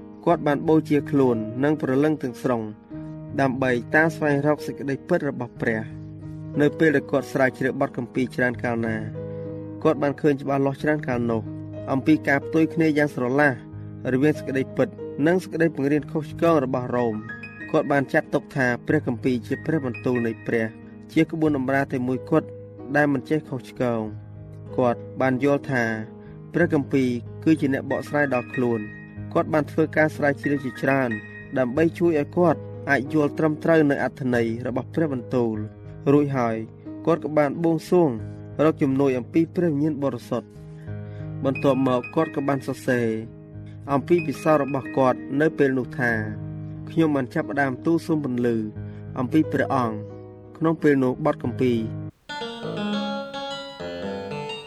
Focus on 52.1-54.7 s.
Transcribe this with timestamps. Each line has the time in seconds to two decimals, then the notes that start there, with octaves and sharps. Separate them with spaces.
52.30 D4
52.41 A#3
52.63 A1
52.77 G#3
52.93 C#4
53.34 C#4
53.51 B5
53.80 F2
54.03 G2
54.31 D3
54.49 A#5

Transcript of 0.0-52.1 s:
គាត់បានបូជាខ្លួននិងប្រលឹងទាំងស្រុងដើម្បីតាមស្វែងរកសេចក្តីពិតរបស់ព្រះនៅពេលដែលគាត់ស្រាវជ្រាវបទកម្ពីច្រើនកាលណាគាត់បានឃើញច្បាស់លាស់ច្រើនកាលនោះអំពីការផ្ទុយគ្នាយ៉ាងស្រឡះរវាងសេចក្តីពិតនិងសេចក្តីបង្រៀនខុសឆ្គងរបស់រ៉ូមគាត់បានចាត់ទុកថាព្រះគម្ពីរជាព្រះបន្ទូលនៃព្រះជាក្បួនតម្រាតែមួយគត់ដែលមិនចេះខុសឆ្គងគាត់បានយល់ថាព្រះគម្ពីរគឺជាអ្នកបកស្រាយដល់ខ្លួនគាត់បានធ្វើការស្រាវជ្រាវជាច្រើនដើម្បីជួយឲ្យគាត់អាចយល់ត្រឹមត្រូវនៅអត្ថន័យរបស់ព្រះបន្ទូលរួចហើយគាត់ក៏បានបួងសួងរកជំនួយអំពីព្រះវិញ្ញាណបរិសុទ្ធបន្ទាប់មកគាត់ក៏បានសរសេរអំពីពិសោធន៍របស់គាត់នៅពេលនោះថាខ្ញុំបានចាប់ផ្ដើមទូលសូមពន្លឺអំពីព្រះអង្គក្នុងពេលនោះបទកម្ពី